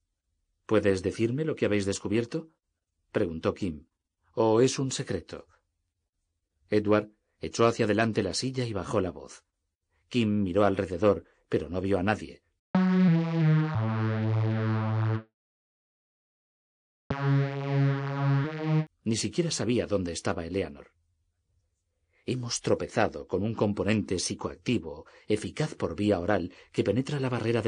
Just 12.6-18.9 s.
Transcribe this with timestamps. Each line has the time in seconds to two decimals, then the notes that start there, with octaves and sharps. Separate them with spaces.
12.75 F#3
13.08 E3
13.42 D#3
13.75 A2
17.10 C#3
18.44 D#3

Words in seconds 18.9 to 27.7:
Ni siquiera sabía dónde estaba Eleanor. Hemos tropezado con un componente psicoactivo, eficaz por vía oral, que penetra la barrera de